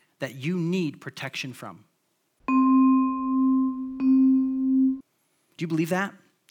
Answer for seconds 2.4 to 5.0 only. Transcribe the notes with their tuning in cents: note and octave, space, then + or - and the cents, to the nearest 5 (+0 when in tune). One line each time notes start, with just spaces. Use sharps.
C4 +5
C4 +10